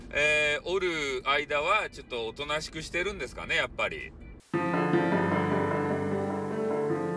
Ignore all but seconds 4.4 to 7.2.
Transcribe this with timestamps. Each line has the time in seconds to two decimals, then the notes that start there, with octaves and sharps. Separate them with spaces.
4.54 F3
4.74 D3
4.93 F3
5.12 G2
5.31 D3
5.52 G2
5.71 D3
5.91 G2
6.11 G3
6.30 D3
6.51 A3
6.71 D3
6.90 F3